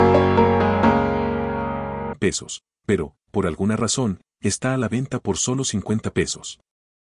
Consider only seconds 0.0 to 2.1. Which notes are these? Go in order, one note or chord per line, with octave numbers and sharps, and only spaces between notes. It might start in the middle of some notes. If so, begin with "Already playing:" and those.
Already playing: F#1 F#2 F#3 A#3 A#4
C#4 C#5
A#3 A#4
G#3 G#4
C#2 C#3 G#3 A#3 C#4 A#4